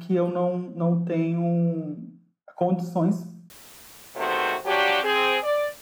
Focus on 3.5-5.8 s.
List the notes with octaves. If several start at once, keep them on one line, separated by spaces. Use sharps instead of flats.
E2 C3 D#3 A3 F#4 C5
F3 F#3 D4 F#4 G4
C4 G#4
D5